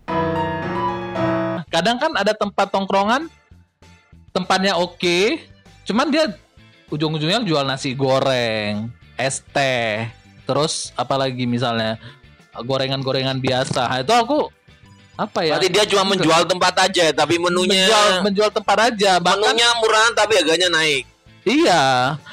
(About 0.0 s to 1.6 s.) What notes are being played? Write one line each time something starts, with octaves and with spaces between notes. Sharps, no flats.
F#2 D#3 F#3 B3 E4 B5
A#5
A#2 F#3 C#4
B5
G#5
G#5
B2 F#3 C#4 E4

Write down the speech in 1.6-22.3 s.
Kadang kan ada tempat tongkrongan tempatnya oke cuman dia ujung-ujungnya jual nasi goreng es teh terus apalagi misalnya gorengan-gorengan biasa. Nah, itu aku apa ya? Berarti dia cuma menjual tempat aja, tapi menunya menjual, menjual tempat aja. Bahkan menunya murah tapi harganya naik. Iya,